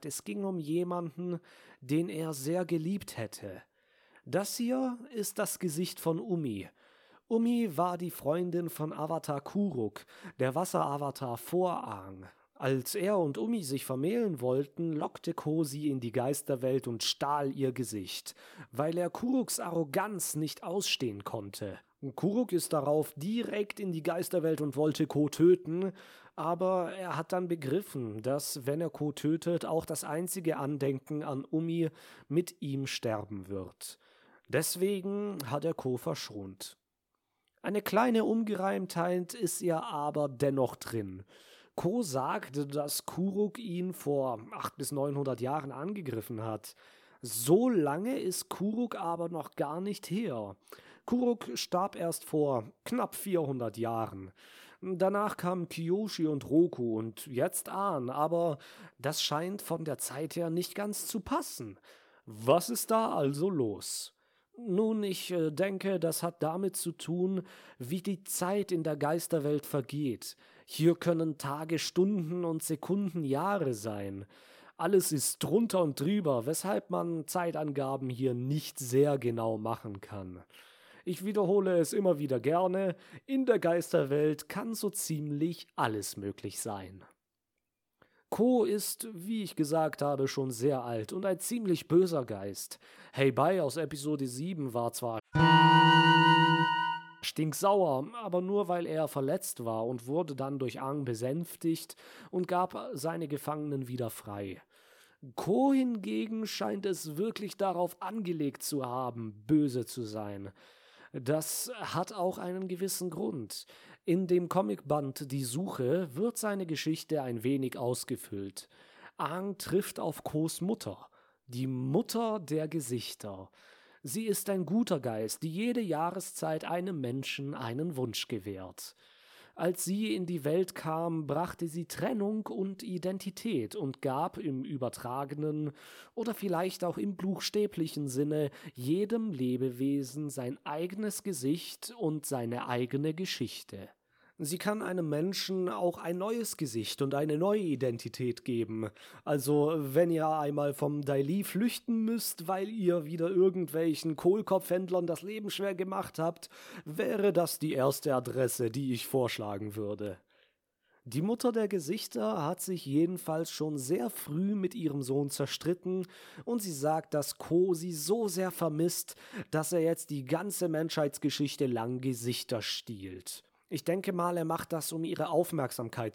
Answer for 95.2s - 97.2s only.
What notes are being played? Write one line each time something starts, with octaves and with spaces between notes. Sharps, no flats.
D#3 E3 A#5 B5 F#6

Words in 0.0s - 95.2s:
es ging um jemanden, den er sehr geliebt hätte. Das hier ist das Gesicht von Umi, Umi war die Freundin von Avatar Kuruk, der Wasseravatar vor Aang. Als er und Umi sich vermählen wollten, lockte Ko sie in die Geisterwelt und stahl ihr Gesicht, weil er Kuruks Arroganz nicht ausstehen konnte. Kuruk ist darauf direkt in die Geisterwelt und wollte Ko töten, aber er hat dann begriffen, dass, wenn er Ko tötet, auch das einzige Andenken an Umi mit ihm sterben wird. Deswegen hat er Ko verschont. Eine kleine Ungereimtheit ist ja aber dennoch drin. Ko sagt, dass Kuruk ihn vor 800 bis 900 Jahren angegriffen hat. So lange ist Kuruk aber noch gar nicht her. Kuruk starb erst vor knapp 400 Jahren. Danach kamen Kiyoshi und Roku und jetzt Ahn, aber das scheint von der Zeit her nicht ganz zu passen. Was ist da also los? Nun, ich äh, denke, das hat damit zu tun, wie die Zeit in der Geisterwelt vergeht. Hier können Tage Stunden und Sekunden Jahre sein. Alles ist drunter und drüber, weshalb man Zeitangaben hier nicht sehr genau machen kann. Ich wiederhole es immer wieder gerne, in der Geisterwelt kann so ziemlich alles möglich sein. Ko ist, wie ich gesagt habe, schon sehr alt und ein ziemlich böser Geist. Hey Bai aus Episode 7 war zwar